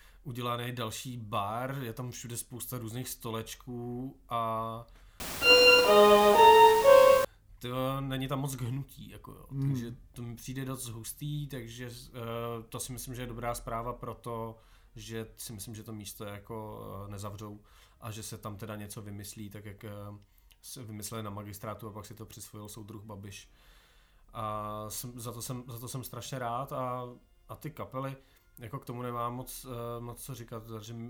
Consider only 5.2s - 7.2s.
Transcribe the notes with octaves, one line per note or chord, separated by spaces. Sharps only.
B4 F6
G#3 D#5
A4 A#5
C5 C#5